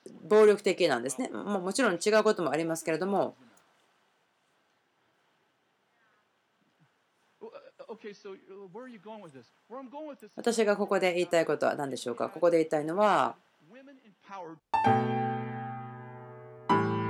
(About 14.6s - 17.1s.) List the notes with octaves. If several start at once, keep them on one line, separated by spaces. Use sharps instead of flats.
A5
B2 A3 G5
A2 E3 G3 B5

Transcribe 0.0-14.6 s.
暴力的なんですね。ももちろん違うこともありますけれども、私がここで言いたいことは何でしょうか？ここで言いたいのは、